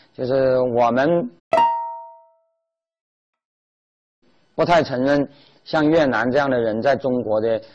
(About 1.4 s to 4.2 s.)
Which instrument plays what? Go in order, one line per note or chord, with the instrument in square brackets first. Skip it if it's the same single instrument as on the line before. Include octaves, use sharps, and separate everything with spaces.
[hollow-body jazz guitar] E5 A#5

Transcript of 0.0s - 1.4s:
就是我们